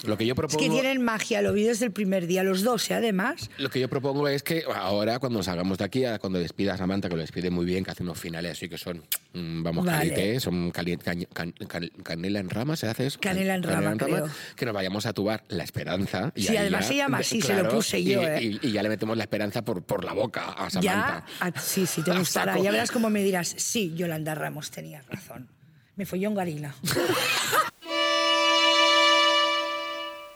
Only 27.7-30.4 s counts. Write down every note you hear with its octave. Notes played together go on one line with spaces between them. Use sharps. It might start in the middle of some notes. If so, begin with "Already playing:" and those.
E4 D5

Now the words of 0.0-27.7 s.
Lo que yo Es propongo... que tienen magia, lo vi desde el primer día, los dos, ¿eh? además. Lo que yo propongo es que ahora, cuando salgamos de aquí, cuando despidas a Samantha, que lo despide muy bien, que hace unos finales así que son, mm, vamos, Vale. caliente, son cali- can- can- canela en rama, ¿se hace eso? Canela en rama, creo. Que nos vayamos a tubar la esperanza. Y Sí, además ya- se llama así, se lo puse y, yo, ¿eh? y- y ya le metemos la esperanza por, por la boca a Samantha. Ya, a- sí, sí, te gustará. Ya verás cómo me dirás, sí, Yolanda Ramos, tenías razón. Me folló un garila.